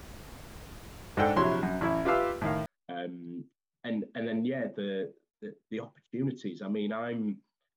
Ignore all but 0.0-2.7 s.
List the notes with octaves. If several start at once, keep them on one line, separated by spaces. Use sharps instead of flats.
G#2 D4 A4 F#5 G5
A#1 C3 F#3 E4 C#5 C6
F#2
A1 E4
F4 G4 B4 E5 F5 E6
A2 D#3 F5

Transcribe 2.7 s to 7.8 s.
Um, and, and then, yeah, the, the, the, opportunities. I mean, I'm,